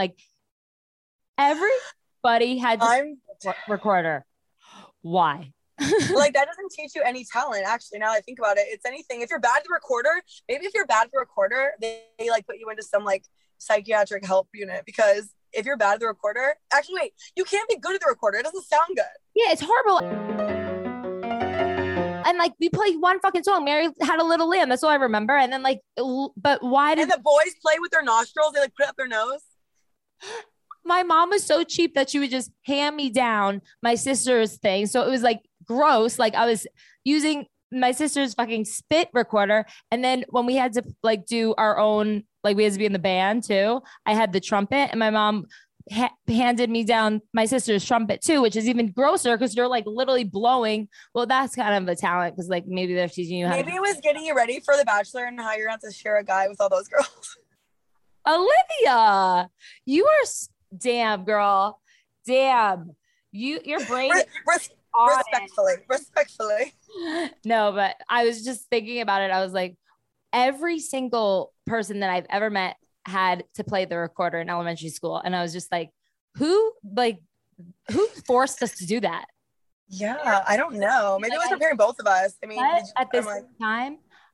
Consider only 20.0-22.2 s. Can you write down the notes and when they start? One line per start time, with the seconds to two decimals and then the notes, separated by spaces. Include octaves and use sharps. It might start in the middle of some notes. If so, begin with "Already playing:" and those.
Already playing: F3 D#5
20.11 G#3
20.29 G#3
20.39 D#5
20.48 F#2 E5
20.67 F#3
20.85 B3
21.03 F#3
21.23 A#3
21.31 F5
21.40 F#2 F#5
21.53 E5
21.59 F#2 F5
21.77 F#2
21.96 F3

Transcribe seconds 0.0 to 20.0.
Like everybody had to recorder. Why? Like that doesn't teach you any talent actually now that I think about it it's anything if you're bad at the recorder maybe if you're bad at the recorder they, they like put you into some like psychiatric help unit because if you're bad at the recorder actually wait you can't be good at the recorder it doesn't sound good Yeah, it's horrible.